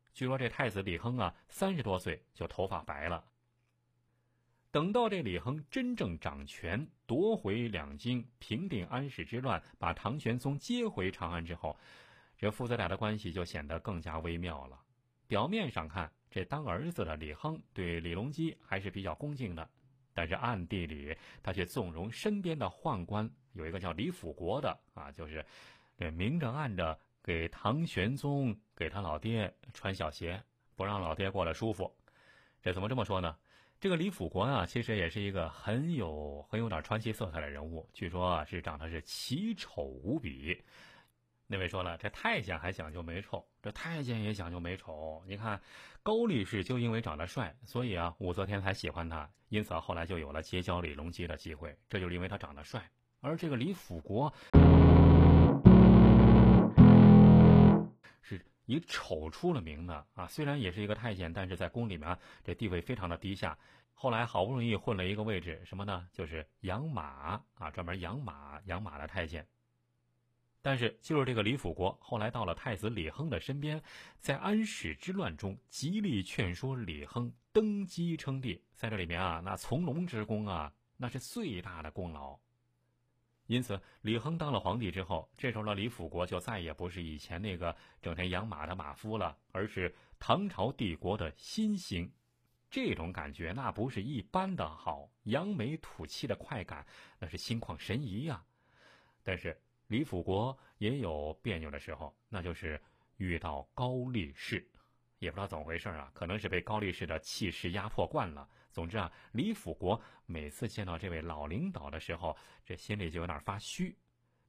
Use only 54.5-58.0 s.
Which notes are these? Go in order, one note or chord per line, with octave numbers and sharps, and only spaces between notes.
E1 E2 C#3
B1 A2 F#3
E1 E2 B2 G#3